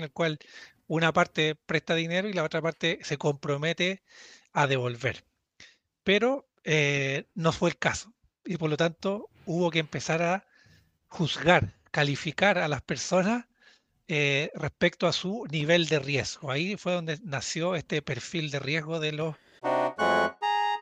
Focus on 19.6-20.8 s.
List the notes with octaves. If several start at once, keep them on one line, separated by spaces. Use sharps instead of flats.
C3 D4 D#4 F#4
F2 F#3 G#3 A3 C#6 F#6
G#4 A#5